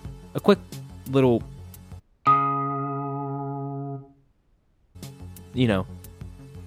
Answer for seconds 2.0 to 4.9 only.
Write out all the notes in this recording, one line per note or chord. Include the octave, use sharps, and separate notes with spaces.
C#3 D#6